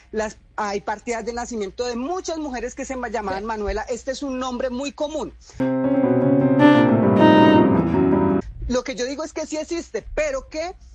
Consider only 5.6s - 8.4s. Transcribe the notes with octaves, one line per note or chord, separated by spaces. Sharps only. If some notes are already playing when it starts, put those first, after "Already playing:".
Already playing: C3 C4
C#4
C4
B2 B3
C#3 C#4
C3 C4
C3 C4 D4
A#2 A#3
A2 A3
G2 G3
F2 F3 D#4
F#2 F#3
F2 F3
E2 E3
F#2 F#3
G2 G3